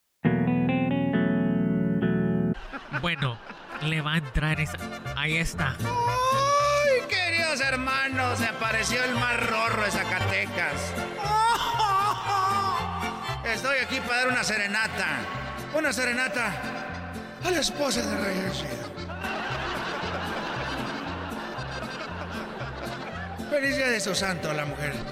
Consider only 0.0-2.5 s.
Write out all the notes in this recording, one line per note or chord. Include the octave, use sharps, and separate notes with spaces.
E2 B2 F#3 A3 A#3
B3
C4
C#4
E2 B2 F#3 A3
E2 B2 F#3 A3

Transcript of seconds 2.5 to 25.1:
Bueno, le va a entrar esa. Ahí está. ¡Ay, queridos hermanos! Se apareció el más rorro de Zacatecas. Estoy aquí para dar una serenata. Una serenata a la esposa de Rey Chido. Feliz día de su santo, la mujer